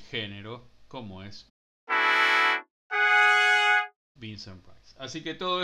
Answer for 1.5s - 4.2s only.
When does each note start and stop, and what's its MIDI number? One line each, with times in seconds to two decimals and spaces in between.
1.90 2.55 59
1.90 2.55 61
1.90 2.55 62
1.90 2.55 64
1.90 2.55 66
1.90 2.55 69
2.93 3.83 68
2.93 3.83 78